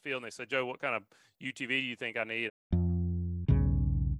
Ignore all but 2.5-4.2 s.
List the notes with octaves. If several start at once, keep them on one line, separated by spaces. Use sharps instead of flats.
F2
B1 E2 G#2 C#3